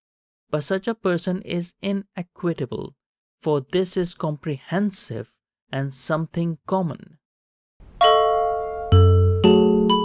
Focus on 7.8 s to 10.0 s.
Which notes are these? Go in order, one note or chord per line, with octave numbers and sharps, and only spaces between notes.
A4 D#5 F5 C#6
F#2 A4
F#3 A3 F#4 G#4 A5
B5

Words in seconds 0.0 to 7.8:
but such a person is inequitable, for this is comprehensive and something common.